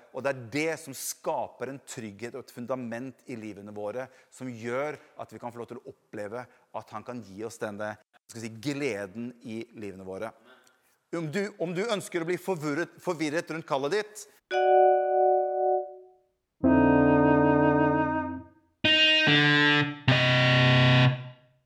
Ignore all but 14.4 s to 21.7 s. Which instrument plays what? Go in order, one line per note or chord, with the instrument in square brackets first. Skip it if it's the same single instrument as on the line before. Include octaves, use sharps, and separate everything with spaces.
[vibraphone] F#4 D5 D#5 F#5
[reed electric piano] F2 C4 E4 [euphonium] D3 [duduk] D#4
[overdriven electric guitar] D#4
D3
C3 D#5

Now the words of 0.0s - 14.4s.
Og det er det som skaper en trygghet og et fundament i livene våre, som gjør at vi kan få lov til å oppleve at han kan gi oss denne si, gleden i livene våre. Om du, om du ønsker å bli forvirret, forvirret rundt kallet ditt,